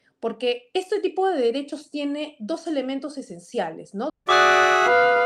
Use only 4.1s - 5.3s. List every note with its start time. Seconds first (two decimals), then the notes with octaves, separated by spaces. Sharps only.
4.29 F#4 G#4 D5 E5 D6 D#6 F#6
4.84 B4 F5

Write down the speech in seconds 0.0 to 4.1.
porque este tipo de derechos tiene dos elementos esenciales, ¿no?